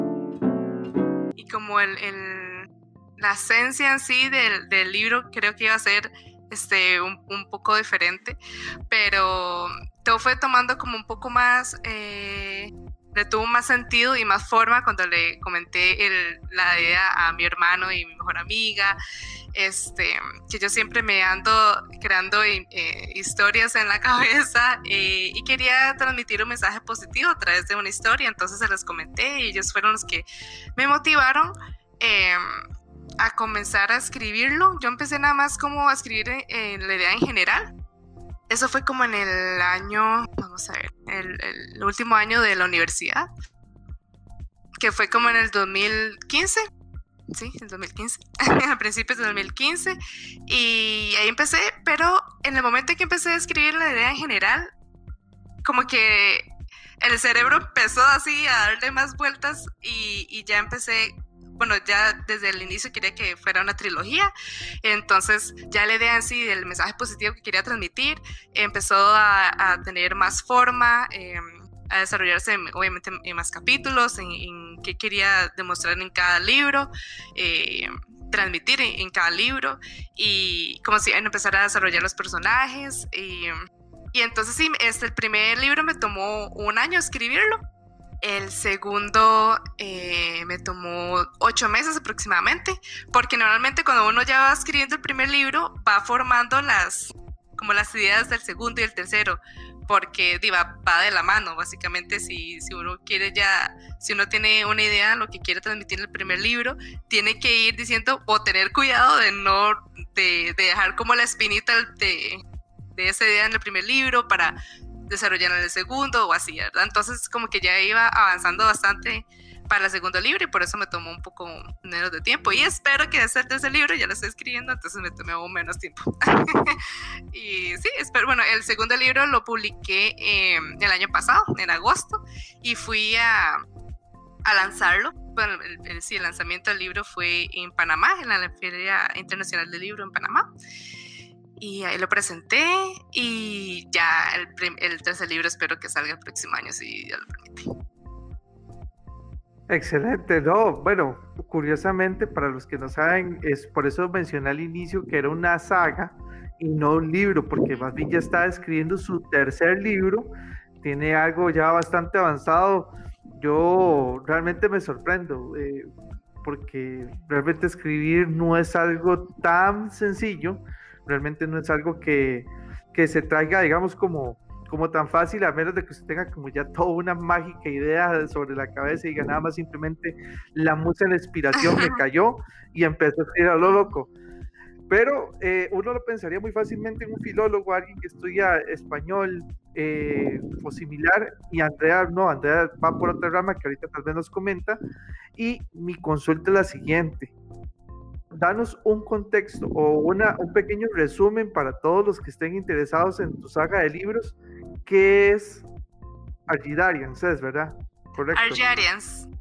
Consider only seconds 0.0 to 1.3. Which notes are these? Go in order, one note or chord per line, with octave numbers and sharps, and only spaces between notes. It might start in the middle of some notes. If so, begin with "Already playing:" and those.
Already playing: C#3 F3 A3 D4
B2 F#3 A3 C4
C#3 F#3 B3 D#4